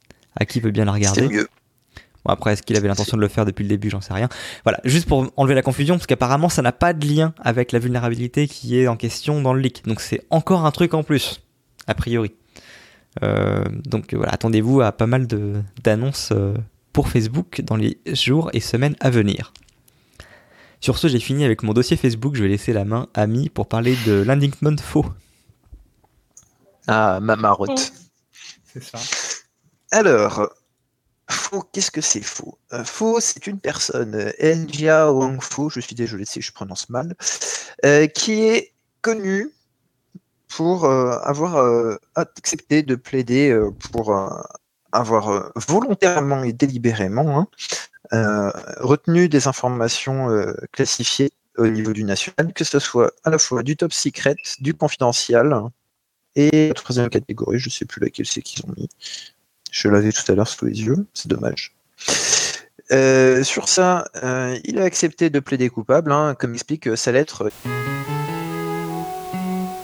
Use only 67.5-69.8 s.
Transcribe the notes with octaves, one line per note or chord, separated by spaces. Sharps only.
B2 G#4
C#3
D3 A4
E3
G#4
F#4
F#3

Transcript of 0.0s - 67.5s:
à qui veut bien la regarder. C'est mieux. Bon, après, est-ce qu'il avait l'intention de le faire depuis le début? J'en sais rien. Voilà, juste pour enlever la confusion, parce qu'apparemment, ça n'a pas de lien avec la vulnérabilité qui est en question dans le leak. Donc, c'est encore un truc en plus, a priori. Euh, donc, voilà, attendez-vous à pas mal d'annonces euh, pour Facebook dans les jours et semaines à venir. Sur ce, j'ai fini avec mon dossier Facebook. Je vais laisser la main à Mi pour parler de l'indictment faux. Ah, ma marotte. C'est ça. Alors, Faux, qu'est-ce que c'est faux? Euh, Faux, c'est une personne, Njia Wang Fo, je suis désolé si je prononce mal, euh, qui est connue pour avoir accepté de plaider pour avoir volontairement et délibérément hein, retenu des informations classifiées au niveau du national, que ce soit à la fois du top secret, du confidentiel et la troisième catégorie, je ne sais plus laquelle c'est qu'ils ont mis. Je l'avais tout à l'heure sous les yeux, c'est dommage. Euh, sur ça, euh, il a accepté de plaider coupable, hein, comme explique sa lettre